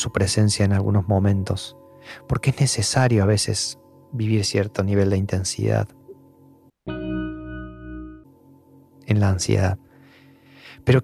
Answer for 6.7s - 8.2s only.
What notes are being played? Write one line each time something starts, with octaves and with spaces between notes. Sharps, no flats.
A#1 F#3 D#4 D#6 F#6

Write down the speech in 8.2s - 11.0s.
en la ansiedad, pero